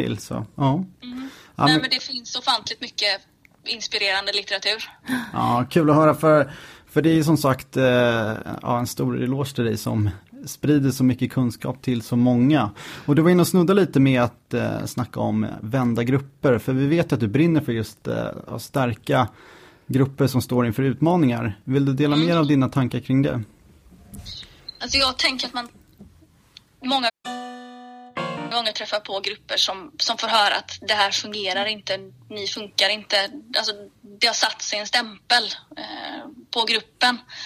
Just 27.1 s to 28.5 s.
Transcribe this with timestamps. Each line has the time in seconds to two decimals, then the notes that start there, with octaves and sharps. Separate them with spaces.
27.25 B3 D5 D6
28.17 D#3 F3 A#3 C5 C#5
28.37 D4 D#4 A#4